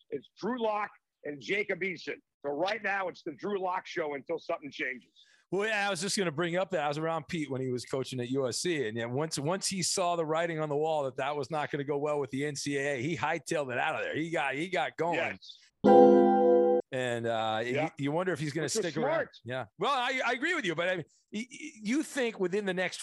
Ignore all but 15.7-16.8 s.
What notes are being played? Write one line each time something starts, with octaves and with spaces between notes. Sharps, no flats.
G#3 C4 F4 B4 F5 G5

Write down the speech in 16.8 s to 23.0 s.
and uh, yeah. he, you wonder if he's going to stick around. Yeah, well, I, I agree with you, but I mean, you think within the next